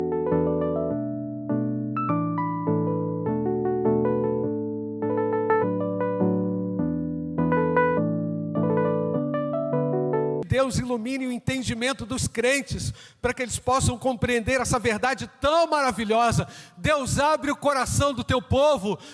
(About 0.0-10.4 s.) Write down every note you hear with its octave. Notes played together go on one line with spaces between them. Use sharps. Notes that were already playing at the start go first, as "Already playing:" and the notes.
Already playing: E2 E3 B3 D4 F#4 A4
A4
B4
E2 E3 B3 D4 A4
D5
D5
E5
B2 A3 D4
B2 A3 D4
E6
A2 E3 D4 D6
B5
A2 E3 D4 A4
B4
E2 B2 A3 D4 A4
F#4
F#4
E2 B2 A3 D4 A4
B4
A4
A2 A3 D4
A2 A3 D4 A4
B4
A4
A4
A4
A2 F#3 D4 B4
D5
B4
A2 F#3 D4
E2 E3 B3 D4
E2 E3 B3 D4 B4
B4
A4
B4
A2 E3 A3 D4 D5
A2 E3 A3 D4 D5
B4
A4
B4
D5
D3 B3 D4 D5
D5
E5
D3 B3 D4 B4
F#4
A4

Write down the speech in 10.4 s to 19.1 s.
Deus ilumine o entendimento dos crentes, para que eles possam compreender essa verdade tão maravilhosa. Deus abre o coração do teu povo,